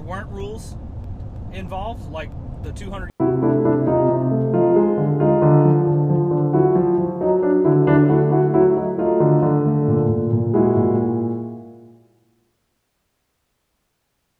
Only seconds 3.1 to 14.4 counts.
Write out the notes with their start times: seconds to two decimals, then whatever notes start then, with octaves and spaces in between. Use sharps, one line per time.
3.20 C3 E4 F#4
3.42 A3 D4 E4
3.65 C3 D4 E4
3.87 C3 D#4 F4
4.09 C3
4.31 A3
4.54 F3 D#4 F4
4.76 G#3
4.98 D3
5.20 G#3 D#4 F4
5.42 D3
5.65 F3
5.87 D3
6.10 F3
6.31 D3
6.53 F3 E4 F#4
6.75 F3
6.98 F3
7.21 F#3 D#4
7.42 F#3 D4
7.64 D3 D4 E4
7.87 D3 D4 E4
8.09 A3 E4 F#4
8.31 A3 E4 F#4
8.54 F#3 E4 F#4
8.77 F#3 D#4
8.98 A3 D#4 F4
9.20 D3
9.42 D3
9.66 A3
9.88 A#2
10.09 A#2
10.33 A#2
10.54 G#3 E4 F#4
10.77 A#2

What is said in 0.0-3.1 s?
weren't rules involved, like the 200